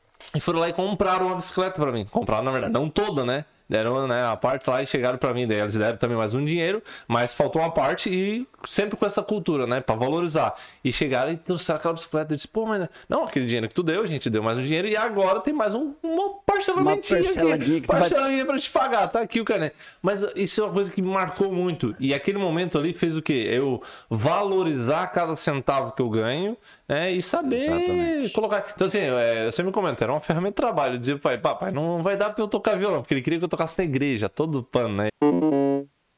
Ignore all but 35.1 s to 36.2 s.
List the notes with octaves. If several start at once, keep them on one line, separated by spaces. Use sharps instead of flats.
D3
F2
D#3
C#3